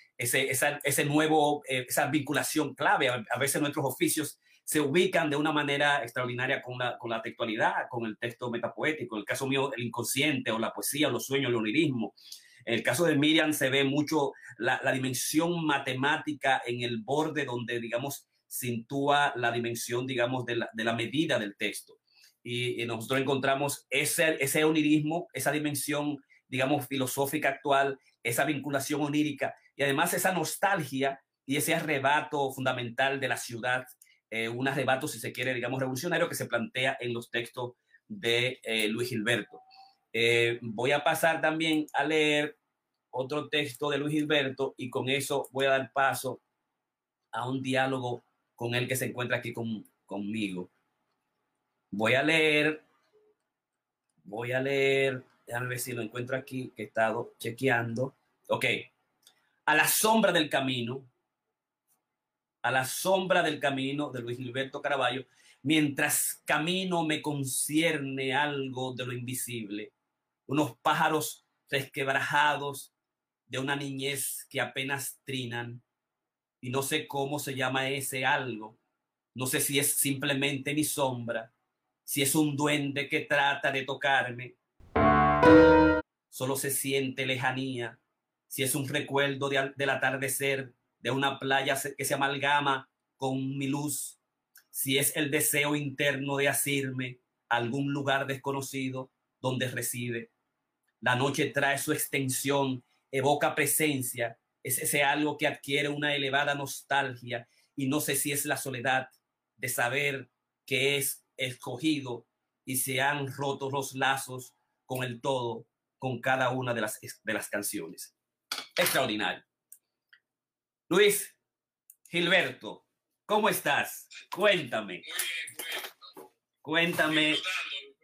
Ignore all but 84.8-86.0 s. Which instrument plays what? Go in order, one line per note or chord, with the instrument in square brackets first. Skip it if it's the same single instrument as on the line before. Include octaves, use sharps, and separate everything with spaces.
[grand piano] D2 [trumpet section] F#4
[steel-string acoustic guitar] D#2 D#4 [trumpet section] A#4 [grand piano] B4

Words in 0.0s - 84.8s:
ese, esa, ese nuevo, eh, esa vinculación clave. A, veces nuestros oficios se ubican de una manera extraordinaria con la, con la textualidad, con el texto metapoético. En el caso mío, el inconsciente o la poesía, los sueños, el onirismo. En el caso de Miriam se ve mucho la, dimensión matemática en el borde donde, digamos, cintúa la dimensión, digamos, de la, de la medida del texto. Y, y, nosotros encontramos ese, ese onirismo, esa dimensión, digamos, filosófica actual, esa vinculación onírica y además esa nostalgia y ese arrebato fundamental de la ciudad, eh, un arrebato, si se quiere, digamos, revolucionario que se plantea en los textos de eh, Luis Gilberto. Eh, voy a pasar también a leer otro texto de Luis Gilberto y con eso voy a dar paso a un diálogo con él que se encuentra aquí con, conmigo. Voy a leer, voy a leer, déjame ver si lo encuentro aquí, que he estado chequeando. Ok, a la sombra del camino, a la sombra del camino de Luis Gilberto Caraballo, mientras camino me concierne algo de lo invisible, unos pájaros resquebrajados de una niñez que apenas trinan. Y no sé cómo se llama ese algo, no sé si es simplemente mi sombra, si es un duende que trata de tocarme,